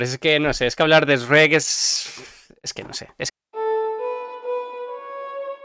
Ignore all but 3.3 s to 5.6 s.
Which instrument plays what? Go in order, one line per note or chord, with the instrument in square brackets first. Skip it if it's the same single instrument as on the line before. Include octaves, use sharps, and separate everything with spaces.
[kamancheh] A4
B4
B4
C#5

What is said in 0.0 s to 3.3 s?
Es que, no sé, es que hablar de Shrek es es que no sé, es